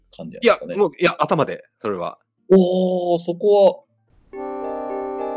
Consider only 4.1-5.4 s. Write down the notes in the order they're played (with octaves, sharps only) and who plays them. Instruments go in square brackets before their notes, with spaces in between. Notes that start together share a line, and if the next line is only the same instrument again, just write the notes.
[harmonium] C4 D4 [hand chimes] G4
[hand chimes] A#4 D#5 G#5
G4
A#4 D#5 G#5